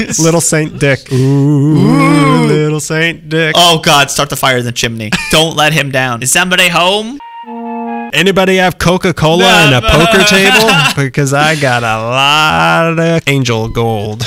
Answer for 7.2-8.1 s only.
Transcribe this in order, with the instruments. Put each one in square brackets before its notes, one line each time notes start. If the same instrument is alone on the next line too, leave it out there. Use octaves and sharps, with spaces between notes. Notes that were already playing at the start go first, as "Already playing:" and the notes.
Already playing: [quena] A#5
[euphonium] A#3 [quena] A5
[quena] A#5
A5
G#5